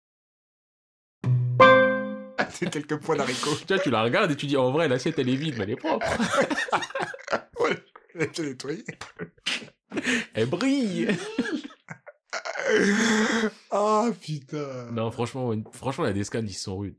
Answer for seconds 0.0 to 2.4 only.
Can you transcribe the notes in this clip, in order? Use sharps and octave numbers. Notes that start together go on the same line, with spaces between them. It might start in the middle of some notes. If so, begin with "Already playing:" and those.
B2
G#3 C4 C5 C6 D6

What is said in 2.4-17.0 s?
c'est quelques points d'haricot. Tu vois, tu la regardes et tu dis, en vrai, l'assiette, elle est vide, mais elle est propre. J'ai nettoyé. Elle brille. Ah, putain. Non, franchement, franchement, il y a des scans qui sont rudes.